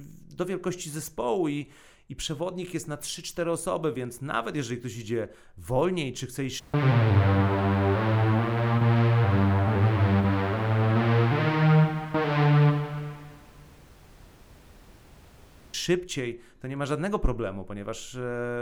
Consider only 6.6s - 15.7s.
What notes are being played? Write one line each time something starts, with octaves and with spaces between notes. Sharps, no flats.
D3
C3
A#2
A2
G2
A2
A#2
A#2
G2
A2
G2
A2
G2
G2
A2
A#2
D3
D#3
D#3
D3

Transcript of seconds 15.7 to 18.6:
szybciej, to nie ma żadnego problemu, ponieważ e,